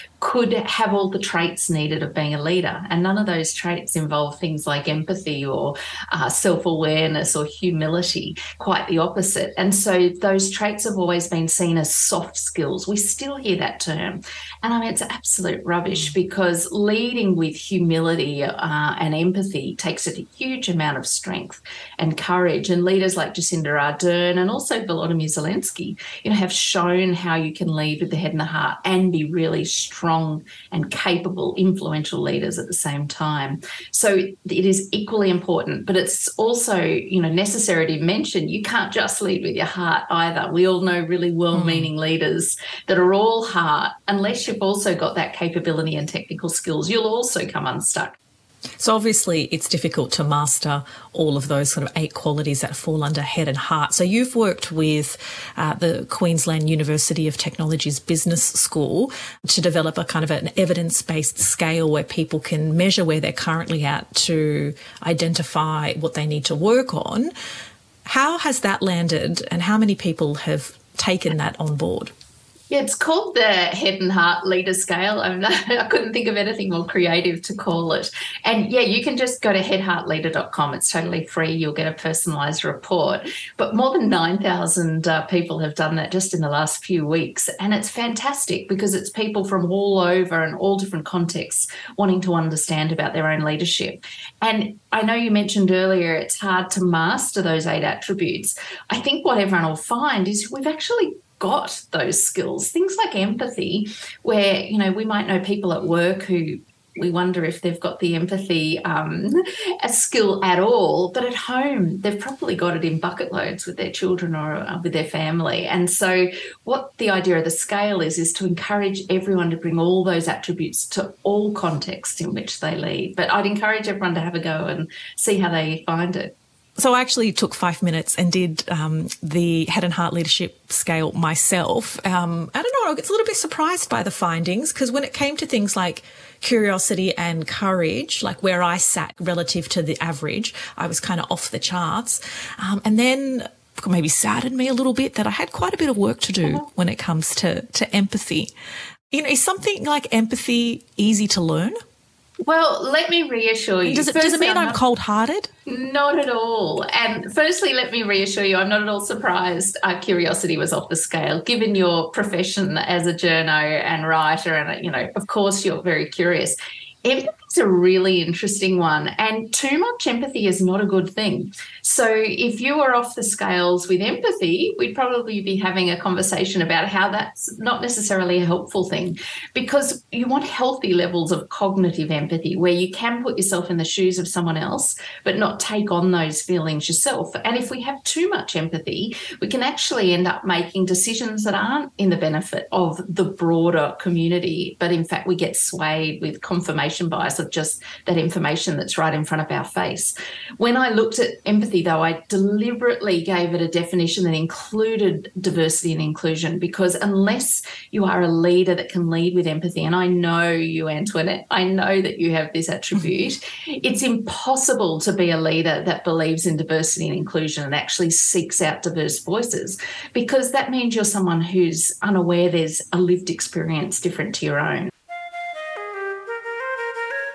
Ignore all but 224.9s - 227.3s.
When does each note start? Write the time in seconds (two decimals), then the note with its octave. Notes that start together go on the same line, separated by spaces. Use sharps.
225.09 F5
225.32 F5
225.54 D#5
225.77 G#4
225.94 G4
226.27 A#4
226.44 A#4
226.60 C5
226.77 A#4
226.95 A#4
227.11 C#5